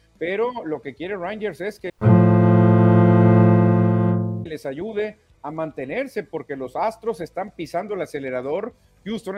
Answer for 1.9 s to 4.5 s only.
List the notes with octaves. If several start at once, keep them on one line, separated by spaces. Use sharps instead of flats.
A2 F3